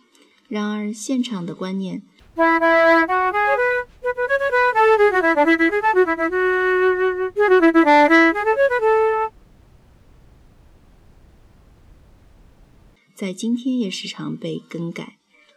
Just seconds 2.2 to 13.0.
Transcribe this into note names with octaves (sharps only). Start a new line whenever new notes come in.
E4
E4
F#4
G#4
C#5
B4
B4
B4
C#5
C#5
B4
A4
G#4
F#4
E4
D4
E4
E4
G#4
A4
F#4
E4
E4
F#4
G#4
F#4
E4
E4
D4
E4
G#4
A4
C#5
B4
A4